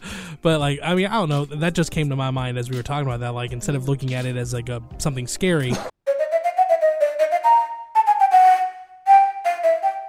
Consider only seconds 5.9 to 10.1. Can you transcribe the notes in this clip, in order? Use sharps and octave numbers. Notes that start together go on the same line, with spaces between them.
C#5
D#5
E5
F5
F#5
E5
D#5
D5
D#5
F5
A#5
A5
G#5
G5
F#5
G5
F5
E5
G5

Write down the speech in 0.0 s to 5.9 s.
but like i mean i don't know that just came to my mind as we were talking about that like instead of looking at it as like a something scary